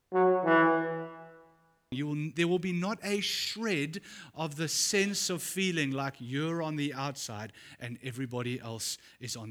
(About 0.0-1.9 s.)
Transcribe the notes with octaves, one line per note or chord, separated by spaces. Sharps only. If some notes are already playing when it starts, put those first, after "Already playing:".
F#3
E3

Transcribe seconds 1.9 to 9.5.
You will, there will be not a shred of the sense of feeling like you're on the outside and everybody else is on